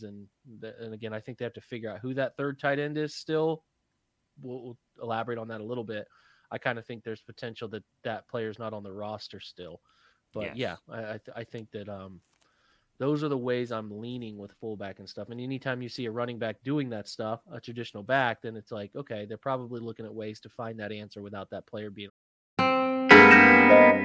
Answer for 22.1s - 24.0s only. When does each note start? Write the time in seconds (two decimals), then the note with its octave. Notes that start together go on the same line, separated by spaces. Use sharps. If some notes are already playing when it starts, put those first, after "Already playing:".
22.59 C4
23.11 G2 G3 G#3 A#3 B3 A4
23.31 G6 A#6 E7
23.70 C5 D#5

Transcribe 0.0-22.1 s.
And and again, I think they have to figure out who that third tight end is still we'll, we'll elaborate on that a little bit. I kind of think there's potential that that player's not on the roster still, but Yes. yeah, I I, th- I think that um those are the ways I'm leaning with fullback and stuff. And anytime you see a running back doing that stuff, a traditional back, then it's like okay, they're probably looking at ways to find that answer without that player being